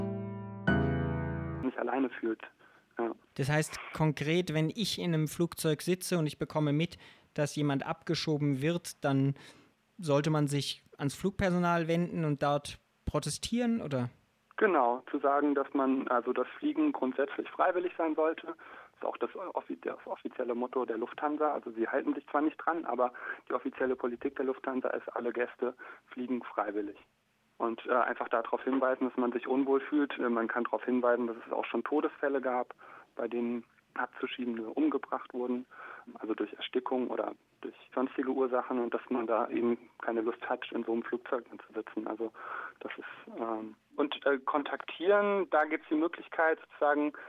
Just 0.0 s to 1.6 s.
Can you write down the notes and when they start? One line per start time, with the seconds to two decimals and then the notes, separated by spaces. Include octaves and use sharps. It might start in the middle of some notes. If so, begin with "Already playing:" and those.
Already playing: A2 G3
0.67 E2 C#3 E3 G3 F#6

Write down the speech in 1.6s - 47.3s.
nicht alleine fühlt. Ja. Das heißt konkret, wenn ich in einem Flugzeug sitze und ich bekomme mit, dass jemand abgeschoben wird, dann sollte man sich ans Flugpersonal wenden und dort protestieren, oder? Genau, zu sagen, dass man also das Fliegen grundsätzlich freiwillig sein sollte. Das ist auch das, das offizielle Motto der Lufthansa. Also sie halten sich zwar nicht dran, aber die offizielle Politik der Lufthansa ist, alle Gäste fliegen freiwillig und äh, einfach darauf hinweisen, dass man sich unwohl fühlt. Äh, man kann darauf hinweisen, dass es auch schon Todesfälle gab, bei denen Abzuschiebende umgebracht wurden, also durch Erstickung oder durch sonstige Ursachen und dass man da eben keine Lust hat, in so einem Flugzeug zu sitzen. Also das ist ähm, und äh, kontaktieren, da gibt es die Möglichkeit sozusagen,